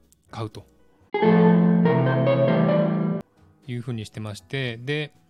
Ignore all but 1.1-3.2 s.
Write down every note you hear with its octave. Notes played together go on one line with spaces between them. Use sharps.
G#4
A2 F3 A3 A4
C3 E3 A3 A#4
C5
C#5
A2 E3 G3 C5
D5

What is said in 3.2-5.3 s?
いうふうにしてましてで、